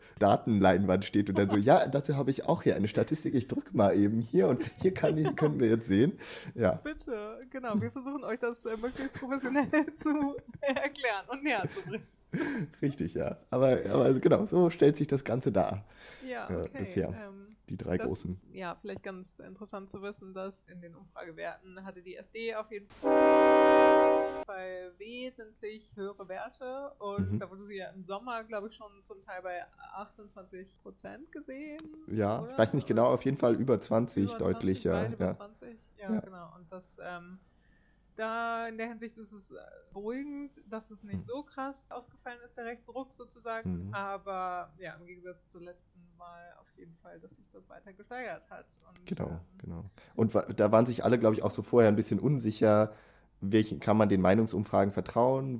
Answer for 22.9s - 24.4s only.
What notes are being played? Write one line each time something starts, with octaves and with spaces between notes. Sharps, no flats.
C#4 D#4 G4 B4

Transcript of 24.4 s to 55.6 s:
Fall wesentlich höhere Werte und mhm. da wurde sie ja im Sommer, glaube ich, schon zum Teil bei 28 Prozent gesehen. Ja, oder? ich weiß nicht genau, auf jeden Fall über 20 über deutlich, 20, ja. Über 20, ja, ja, genau. Und das ähm, da in der Hinsicht ist es äh, beruhigend, dass es nicht hm. so krass ausgefallen ist, der Rechtsruck sozusagen. Mhm. Aber ja, im Gegensatz zur letzten Wahl auf jeden Fall, dass sich das weiter gesteigert hat. Und, genau, ähm, genau. Und da waren sich alle, glaube ich, auch so vorher ein bisschen unsicher, welchen kann man den Meinungsumfragen vertrauen?